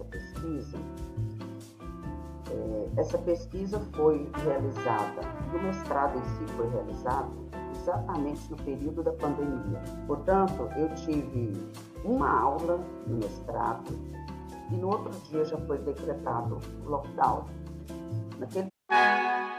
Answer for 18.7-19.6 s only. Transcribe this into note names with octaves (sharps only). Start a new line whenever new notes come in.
G#3 B3 F#4 G#5